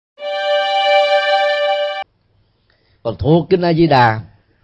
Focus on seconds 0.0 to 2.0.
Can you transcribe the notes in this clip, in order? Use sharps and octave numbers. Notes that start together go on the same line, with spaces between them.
D5 G5